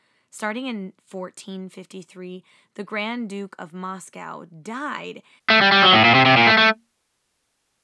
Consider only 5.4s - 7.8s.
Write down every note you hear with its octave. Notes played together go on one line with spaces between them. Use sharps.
A3
G3
G3
F#3
A2
A#2
C3
C3
A#2
A3
A3